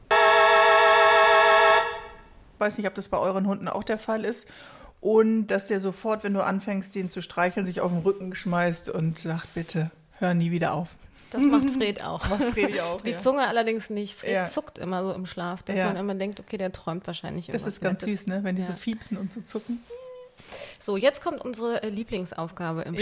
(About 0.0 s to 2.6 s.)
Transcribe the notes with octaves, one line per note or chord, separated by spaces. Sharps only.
G#4 A#4 E5 A5 C#6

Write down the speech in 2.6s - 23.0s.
Weiß nicht, ob das bei euren Hunden auch der Fall ist. Und dass der sofort, wenn du anfängst, den zu streicheln, sich auf den Rücken schmeißt und sagt, bitte, hör nie wieder auf. Das macht Fred auch. Macht Fredi auch, Die ja. Zunge allerdings nicht. Fred Ja. zuckt immer so im Schlaf, dass Ja. man immer denkt, okay, der träumt wahrscheinlich Das irgendwas ist ganz Nettes. süß, ne? wenn die Ja. so fiepsen und so zucken. So, jetzt kommt unsere äh, Lieblingsaufgabe im Ja.